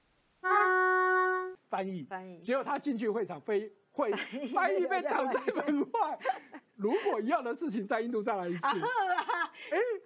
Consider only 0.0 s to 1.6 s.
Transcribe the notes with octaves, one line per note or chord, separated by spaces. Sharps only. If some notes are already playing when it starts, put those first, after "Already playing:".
F#4
G#4
F#4